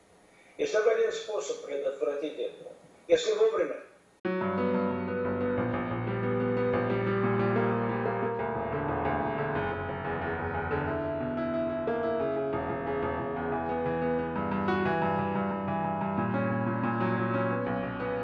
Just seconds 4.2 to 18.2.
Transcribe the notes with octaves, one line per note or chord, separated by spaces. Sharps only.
F#3
G2
B3
G2
G2
B3
G1
B3
A#1
A#1
A#1
G3
B3
B3
B3
A#1
G3
G3
A#2
G3
A#3
G3
G3
A#3
A#3
D2
E1
D3
E1
D2
E1
D3
F#1
F#1
F#1
E2
E2
F#1
E2
D3
E4
E4
B2
E4
E4
E4
A#3
E4
C#3
C#3
E1
E1
C#3
E1
E1
E2
E3
B3
E3
B3
B3
G2
G2
F#4
E3
G2
E3
G2
G2
E3
G2
G2
A#2
C#4
A#2
A#2
A#2
F#3
F#3
C#4
B3
B1
B2
B3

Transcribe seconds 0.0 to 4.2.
Есть только один способ предотвратить это. Если вовремя,